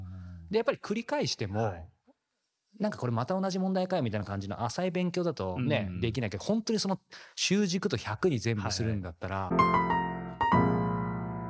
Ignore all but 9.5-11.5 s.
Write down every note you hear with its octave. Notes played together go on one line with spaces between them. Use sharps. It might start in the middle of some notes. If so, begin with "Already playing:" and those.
Already playing: C2 C3 F3 A3
C6
B5
A#5
A#5
C2 A#2 F3 G#3 B5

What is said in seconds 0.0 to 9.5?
で、やっぱり繰り返しても、はい、なんかこれまた同じ問題かよみたいな感じの浅い勉強だとね、うん。うん、できないけど、本当にその 習熟度100に全部するんだったら、はい。